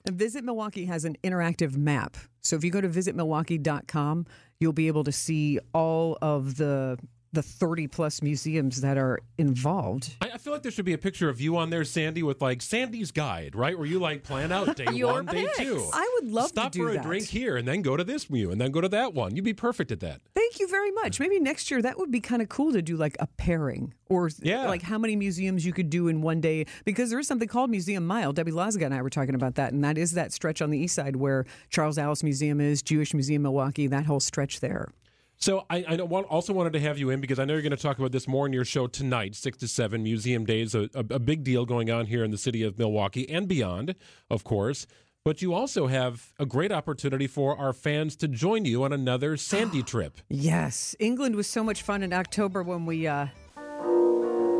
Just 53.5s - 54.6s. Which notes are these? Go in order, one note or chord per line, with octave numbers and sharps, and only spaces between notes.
D4
F3 A#3 B3 D#4
F4 A#4 C#5 F#5
G2 A#2 C#5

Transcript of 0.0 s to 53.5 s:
And Visit Milwaukee has an interactive map. So if you go to visitmilwaukee.com, you'll be able to see all of the the 30 plus museums that are involved. I, I feel like there should be a picture of you on there, Sandy, with like Sandy's guide, right? Where you like plan out day one, day picks. two. I would love to Stop do for a that. drink here and then go to this view and then go to that one. You'd be perfect at that. Thank you very much. Maybe next year that would be kind of cool to do like a pairing or Yeah. like how many museums you could do in one day because there is something called Museum Mile. Debbie Lazaga and I were talking about that, and that is that stretch on the east side where Charles Allis Museum is, Jewish Museum Milwaukee, that whole stretch there. So I, I want- also wanted to have you in because I know you're going to talk about this more in your show tonight, six to seven Museum Days, a, a, a big deal going on here in the city of Milwaukee and beyond, of course. But you also have a great opportunity for our fans to join you on another Sandy trip. Yes, England was so much fun in October when we uh,